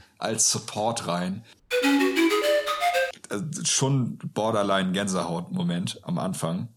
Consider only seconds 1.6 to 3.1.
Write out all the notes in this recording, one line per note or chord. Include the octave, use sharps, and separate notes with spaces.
B4
C#4
F#4
E4
G#4
D5
D#6
F5
C5